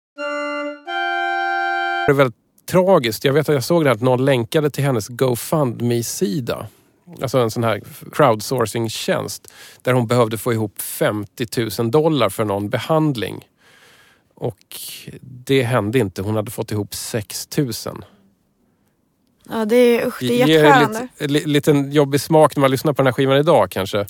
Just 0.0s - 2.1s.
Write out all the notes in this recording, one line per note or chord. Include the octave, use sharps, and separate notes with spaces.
D4 F6
F4 G5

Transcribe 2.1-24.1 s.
det väldigt tragiskt. Jag vet att jag såg det här att någon länkade till hennes GoFundMe-sida. Alltså en sån här crowdsourcing-tjänst. Där hon behövde få ihop 50 000 dollar för någon behandling. Och det hände inte. Hon hade fått ihop 6 000. Ja, det är, usch, det är ger hjärtskärande. lite, li, liten jobbig smak när man lyssnar på den här skivan idag kanske.